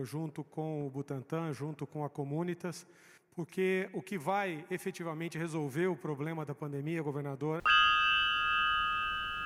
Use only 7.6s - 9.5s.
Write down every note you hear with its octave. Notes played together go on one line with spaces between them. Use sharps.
D#6 F6 G6 G#6 E7 F#7